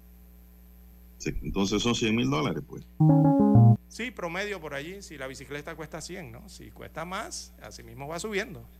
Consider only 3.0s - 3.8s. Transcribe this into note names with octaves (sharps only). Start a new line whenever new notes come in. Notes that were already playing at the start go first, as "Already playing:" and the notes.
Already playing: D#3
C#4
C#4
G#3
A#2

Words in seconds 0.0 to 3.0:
entonces son 100 mil dólares, pues.